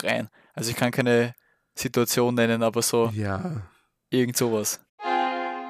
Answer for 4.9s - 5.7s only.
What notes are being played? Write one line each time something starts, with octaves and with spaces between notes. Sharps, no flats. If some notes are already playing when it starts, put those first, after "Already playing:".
C4 F4 G#4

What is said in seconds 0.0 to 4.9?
rein. Also ich kann keine Situation nennen, aber so Ja, irgend sowas.